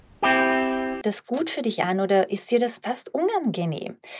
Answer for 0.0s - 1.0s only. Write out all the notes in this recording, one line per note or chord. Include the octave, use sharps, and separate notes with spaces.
C4 E4 G4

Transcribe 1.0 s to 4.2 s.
das gut für dich an oder ist dir das fast unangenehm?